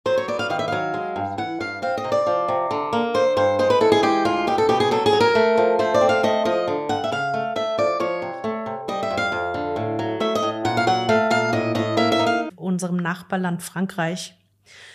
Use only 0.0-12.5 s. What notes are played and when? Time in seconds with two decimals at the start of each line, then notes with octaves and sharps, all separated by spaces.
0.06 F#3 C5
0.17 C#5
0.28 B3 D5
0.39 F5
0.50 D#3 F5
0.59 E5
0.68 F#3 F5
0.94 G#3
1.16 G2
1.38 E3 F#5
1.60 G2 F5
1.82 C4 F5
1.97 D#5
2.04 C3
2.12 D5
2.27 F3
2.48 C3
2.71 D3
2.93 A#3
3.14 D3 C5
3.37 G2 C5
3.59 G#3 C5
3.70 B4
3.81 E3 A4
3.92 G#4
4.03 G#3 G4
4.25 D2 F4
4.47 B2 G4
4.58 A4
4.69 B2 G4
4.80 G#4
4.91 F#3 A4
5.06 G#4
5.13 F#3
5.20 A#4
5.35 A3
5.57 F3
5.79 A3 C5
5.94 D5
6.01 C4
6.09 F5
6.23 A3 D#5
6.45 F3 D#5
6.67 D3
6.89 G2 F#5
7.04 E5
7.12 C#3 F5
7.34 A3
7.56 A3 E5
7.78 F3 D5
8.00 F3 C#5
8.22 C3
8.44 A3
8.66 C3
8.88 G3 D#5
9.03 E5
9.10 F2
9.17 F5
9.32 F2
9.54 D3
9.76 A2
9.99 F#3
10.20 A3 E5
10.35 D#5
10.43 A2
10.65 A#2 F#5
10.77 F5
10.87 F#3 F#5
11.09 A3 F5
11.30 A#2 F5
11.53 A2 D#5
11.75 A2 D#5
11.97 A#3 E5
12.12 E5
12.19 D#4
12.26 F5